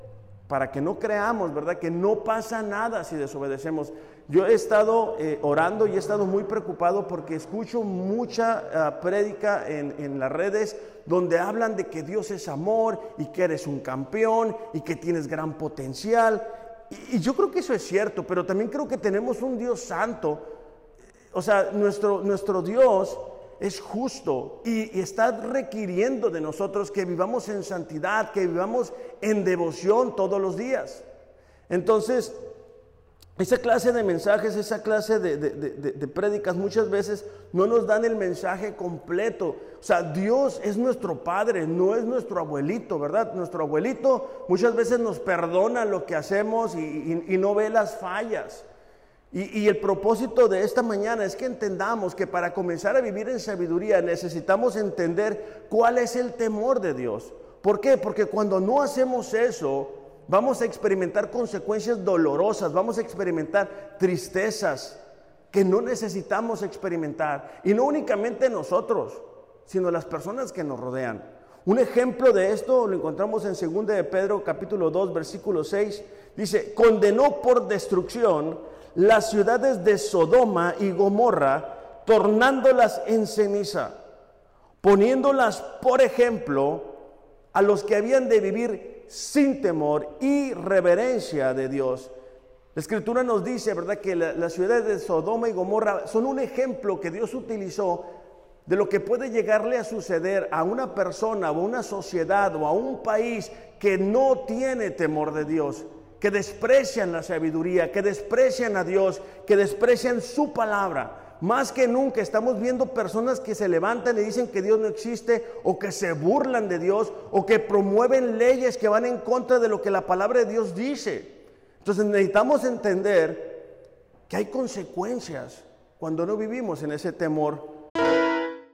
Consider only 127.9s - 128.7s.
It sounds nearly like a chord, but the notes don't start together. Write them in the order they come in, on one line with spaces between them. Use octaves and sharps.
E4 A#4 C#4 B4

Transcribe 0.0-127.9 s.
para que no creamos, ¿verdad? Que no pasa nada si desobedecemos. Yo he estado eh, orando y he estado muy preocupado porque escucho mucha ah, prédica en, las redes donde hablan de que Dios es amor y que eres un campeón y que tienes gran potencial. Y, y yo creo que eso es cierto, pero también creo que tenemos un Dios santo. O sea, nuestro, nuestro Dios es justo y, está requiriendo de nosotros que vivamos en santidad, que vivamos en devoción todos los días. Entonces, esa clase de mensajes, esa clase de, de, prédicas muchas veces no nos dan el mensaje completo. O sea, Dios es nuestro Padre, no es nuestro abuelito, ¿verdad? Nuestro abuelito muchas veces nos perdona lo que hacemos y no ve las fallas. Y, el propósito de esta mañana es que entendamos que para comenzar a vivir en sabiduría necesitamos entender cuál es el temor de Dios. ¿Por qué? Porque cuando no hacemos eso, vamos a experimentar consecuencias dolorosas, vamos a experimentar tristezas que no necesitamos experimentar. Y no únicamente nosotros, sino las personas que nos rodean. Un ejemplo de esto lo encontramos en 2 de Pedro capítulo 2 versículo 6. Dice, condenó por destrucción las ciudades de Sodoma y Gomorra, tornándolas en ceniza, poniéndolas, por ejemplo, a los que habían de vivir sin temor y reverencia de Dios. La escritura nos dice, ¿verdad?, que las ciudades de Sodoma y Gomorra son un ejemplo que Dios utilizó de lo que puede llegarle a suceder a una persona o a una sociedad o a un país que no tiene temor de Dios que desprecian la sabiduría, que desprecian a Dios, que desprecian su palabra. Más que nunca estamos viendo personas que se levantan y dicen que Dios no existe o que se burlan de Dios o que promueven leyes que van en contra de lo que la palabra de Dios dice. Entonces necesitamos entender que hay consecuencias cuando no vivimos en ese temor